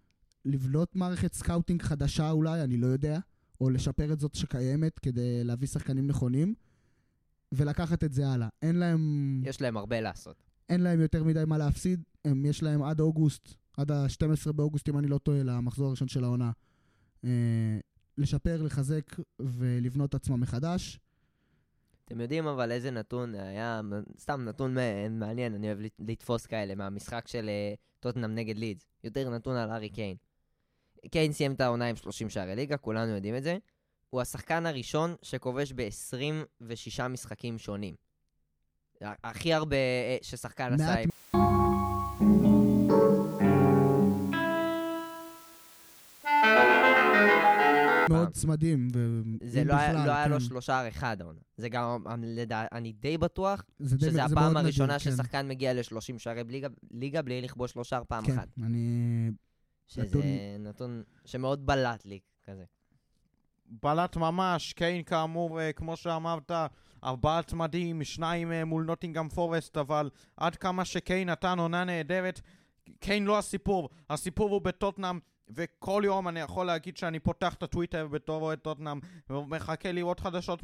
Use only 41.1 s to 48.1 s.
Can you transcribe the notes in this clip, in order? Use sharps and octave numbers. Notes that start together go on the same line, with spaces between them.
C#2 G2 F4 G#5 C#6
C#6
D2 D#3 F#3 G#3
B2 G#3 D4
D#3 G3 A4 A#4 C#5
G2 C#3
E4
D4
A3
B2
F2
C4
D2
G#3
E3
G#4
D3
D3
E2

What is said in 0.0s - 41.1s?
לבנות מערכת סקאוטינג חדשה אולי, אני לא יודע, או לשפר את זאת שקיימת כדי להביא שחקנים נכונים, ולקחת את זה הלאה. אין להם, יש להם הרבה לעשות. אין להם יותר מדי מה להפסיד, הם, יש להם עד אוגוסט, עד ה-12 באוגוסט, אם אני לא טועה, למחזור הראשון של העונה. אה, לשפר, לחזק ולבנות את עצמם מחדש. אתם יודעים אבל איזה נתון היה, סתם נתון מעניין, אני אוהב לת- לתפוס כאלה, מהמשחק של אה, טוטנאם נגד לידס. יותר נתון על ארי קיין. קיין סיים את העונה עם 30 שערי ליגה, כולנו יודעים את זה. הוא השחקן הראשון שכובש ב-26 משחקים שונים. הכי הרבה אה, ששחקן עשה מעט אי פעם.